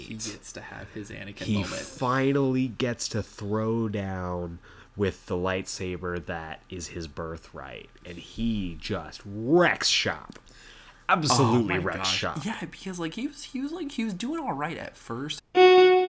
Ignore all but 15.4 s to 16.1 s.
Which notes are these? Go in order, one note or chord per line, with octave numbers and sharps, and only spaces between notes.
F#4